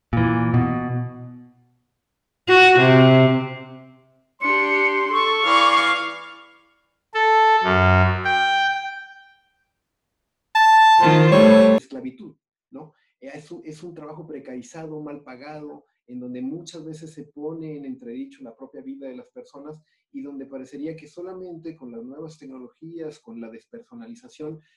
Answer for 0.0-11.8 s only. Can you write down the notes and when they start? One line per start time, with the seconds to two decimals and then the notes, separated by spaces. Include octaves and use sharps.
0.13 A#2 E3
0.54 B2
2.48 F#4
2.79 C3
4.42 D4 G4 C6 C#7
5.13 A4 C#6
5.46 E3 D5 F5
7.14 A4
7.63 F#2
8.24 G5
10.55 A5
11.00 D#3 F4 C5
11.32 G3 A3 C#5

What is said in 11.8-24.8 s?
esclavitud, ¿no? Eh, es, un, es, un, trabajo precarizado, mal pagado, en donde muchas veces se pone en entredicho la propia vida de las personas y donde parecería que solamente con las nuevas tecnologías, con la despersonalización,